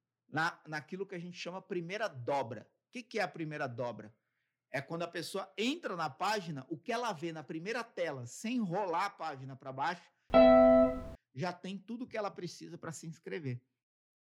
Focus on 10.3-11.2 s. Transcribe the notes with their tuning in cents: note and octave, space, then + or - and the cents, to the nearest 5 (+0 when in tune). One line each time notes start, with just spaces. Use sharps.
B3 +45 E5 +0